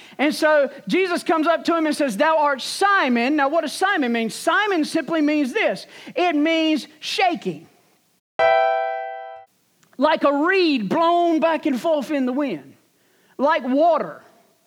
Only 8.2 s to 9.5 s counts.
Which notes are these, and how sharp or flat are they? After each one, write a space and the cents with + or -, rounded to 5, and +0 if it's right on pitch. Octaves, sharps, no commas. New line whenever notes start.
B4 +0 E5 +0 G5 -20